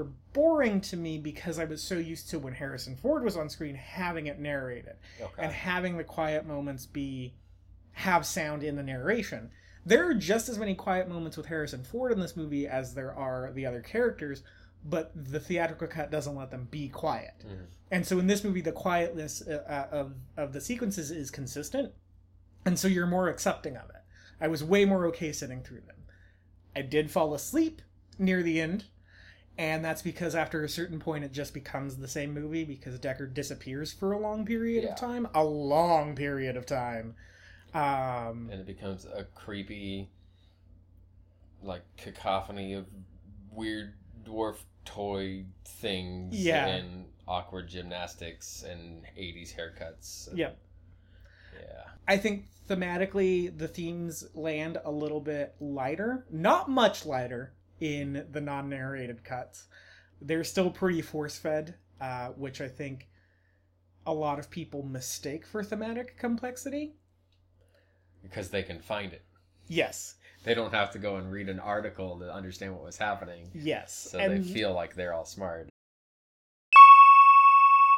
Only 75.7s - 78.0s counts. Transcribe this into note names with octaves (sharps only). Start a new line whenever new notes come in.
C#6 E7